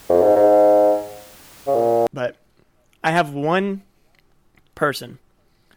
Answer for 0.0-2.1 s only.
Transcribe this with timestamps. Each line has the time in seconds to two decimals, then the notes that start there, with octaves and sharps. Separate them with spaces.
0.09 F2
0.22 G#2
0.36 G#2
1.67 C#3
1.74 A#2